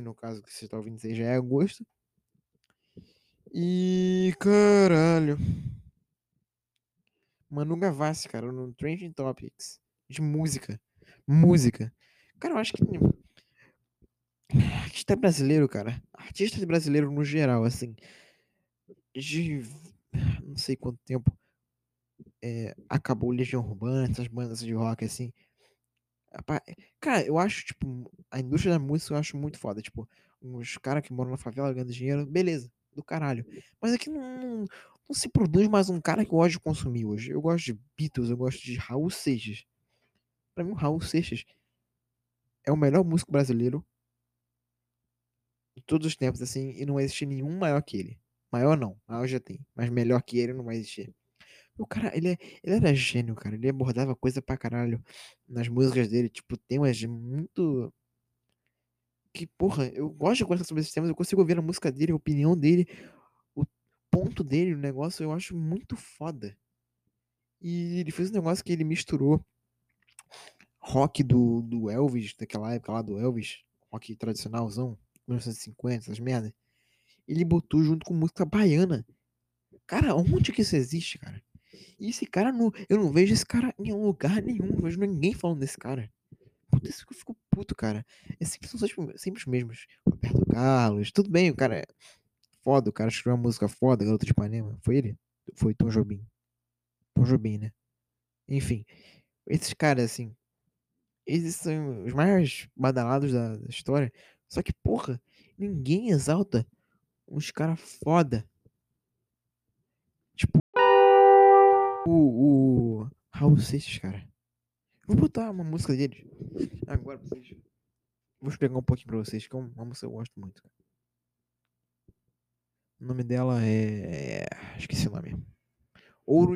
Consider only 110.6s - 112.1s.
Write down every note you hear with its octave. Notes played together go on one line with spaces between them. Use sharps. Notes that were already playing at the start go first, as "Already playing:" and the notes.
G4 B4 A#5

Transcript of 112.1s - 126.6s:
o Raul Seixas, cara. Vou botar uma música dele agora pra vocês. Vou explicar um pouquinho pra vocês, que é uma música que eu gosto muito. Cara. O nome dela é. Esqueci o nome. Ouro